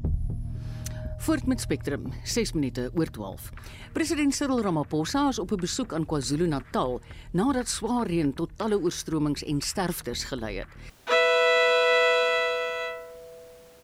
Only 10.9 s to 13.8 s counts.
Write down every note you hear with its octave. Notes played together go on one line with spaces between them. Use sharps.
B4 E5